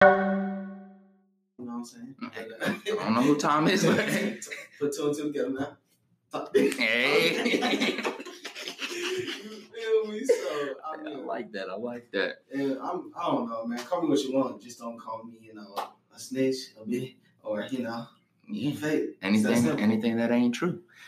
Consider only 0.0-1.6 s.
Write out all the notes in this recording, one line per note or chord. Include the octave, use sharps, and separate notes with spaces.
G3 F#4